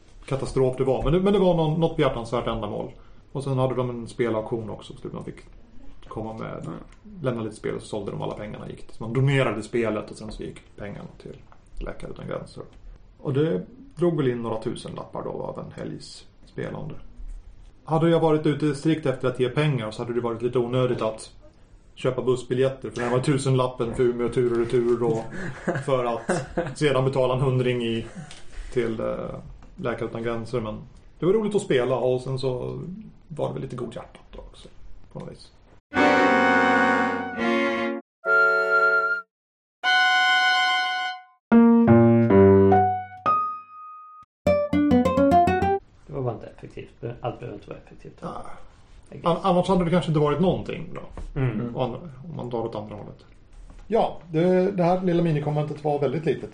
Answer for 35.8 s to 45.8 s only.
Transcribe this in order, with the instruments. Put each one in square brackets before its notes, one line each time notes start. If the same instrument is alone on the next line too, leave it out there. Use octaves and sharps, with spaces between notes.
[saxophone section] F#2 B3 C4 [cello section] D4 F#4 G4 [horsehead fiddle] F#5
[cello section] A#3
A#3 C#4 F4
[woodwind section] F#3 A4 E5 F6
[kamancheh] F#5 C6
[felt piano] A#3
A#2
G2
F#5
D#6
[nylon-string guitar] D5
D4
B3
C5
C#4
F4
F#4
G4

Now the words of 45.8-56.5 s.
Det var bara inte effektivt. Allt behöver inte vara effektivt. Ja. Annars hade det kanske inte varit någonting då. Mm. Om man drar åt andra hållet. Ja, det, det här lilla minikonventet var väldigt litet.